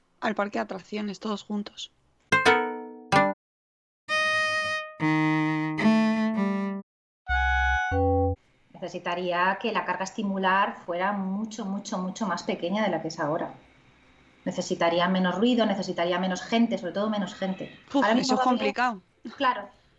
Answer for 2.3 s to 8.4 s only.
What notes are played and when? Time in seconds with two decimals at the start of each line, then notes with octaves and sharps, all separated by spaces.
2.32 C5
2.45 B3 D#4 A4 A#4 F#5
3.12 G3 D4
4.09 D#5
5.00 D#3
5.78 A3
6.35 G3
7.29 C2 F#5 G#5
7.91 F2 C#4 B4 G5